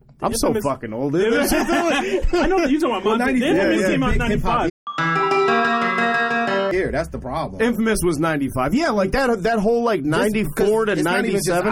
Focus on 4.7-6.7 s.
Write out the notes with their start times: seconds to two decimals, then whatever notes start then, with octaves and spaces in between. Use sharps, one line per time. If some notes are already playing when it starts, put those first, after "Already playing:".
4.87 D6
4.98 E3 E6
5.15 G4
5.23 B5
5.31 G4
5.48 A#3 C#6
5.65 A#3
5.73 D6
5.81 F#3
5.98 A#3
6.14 A#3
6.30 A#3
6.47 G3